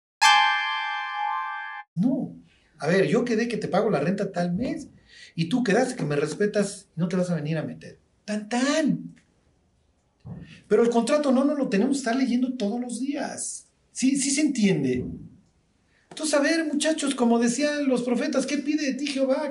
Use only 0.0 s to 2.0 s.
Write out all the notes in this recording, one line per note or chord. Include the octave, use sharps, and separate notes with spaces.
G#5 A5 C6 D6 G6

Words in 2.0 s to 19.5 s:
No. A ver, yo quedé que te pago la renta tal mes y tú quedaste que me respetas y no te vas a venir a meter. Tan, tan. Pero el contrato no, no lo tenemos que estar leyendo todos los días. Sí, sí se entiende. Entonces, a ver, muchachos, como decían los profetas, ¿qué pide de ti Jehová?